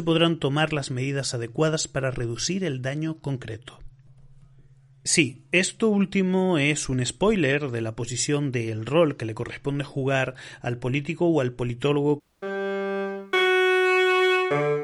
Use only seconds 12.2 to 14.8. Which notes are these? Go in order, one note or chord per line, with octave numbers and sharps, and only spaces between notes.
G3
F#4
D3